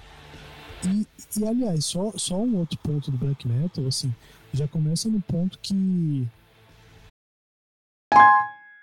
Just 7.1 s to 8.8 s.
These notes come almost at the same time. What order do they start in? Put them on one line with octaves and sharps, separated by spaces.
G#5 C6 G#6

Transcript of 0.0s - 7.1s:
E, e, aliás, só, só um outro ponto do black metal, assim, já começa no ponto que